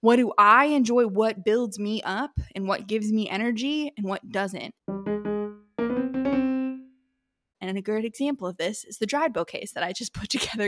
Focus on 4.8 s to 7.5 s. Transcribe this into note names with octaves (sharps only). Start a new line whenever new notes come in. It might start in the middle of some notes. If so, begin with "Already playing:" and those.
G3
G#3
G#3
A#3
B3
C4
C4
C#4
C4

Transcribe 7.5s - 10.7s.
And a great example of this is the dried bouquets that I just put together